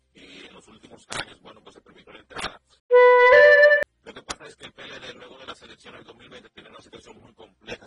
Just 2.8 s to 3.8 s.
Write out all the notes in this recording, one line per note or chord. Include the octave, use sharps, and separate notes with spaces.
B4
D5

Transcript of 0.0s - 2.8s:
y en los últimos años, bueno, pues se permitió la entrada.